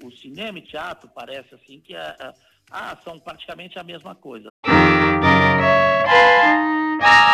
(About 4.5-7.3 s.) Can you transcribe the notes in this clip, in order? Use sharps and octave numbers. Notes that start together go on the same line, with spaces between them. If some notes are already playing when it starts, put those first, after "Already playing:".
F2 D#3 G4 A#4 D6 E6
F#2 C#3 A#4 D#5 D6 A6
C#5 E5
B4 F5 G#5 A5 B5 C6
D#4
D#5 G#5 A#5 D6 E6 F6